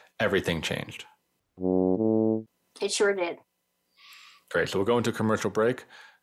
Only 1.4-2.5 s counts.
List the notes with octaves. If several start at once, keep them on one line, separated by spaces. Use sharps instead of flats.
F#2
A2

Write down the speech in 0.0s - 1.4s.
everything changed.